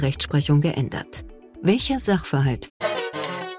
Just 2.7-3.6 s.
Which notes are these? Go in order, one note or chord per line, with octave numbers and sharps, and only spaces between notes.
A2 G#3 D#5
B3 F#4 A#4
G2 D3
C3 F3
F#4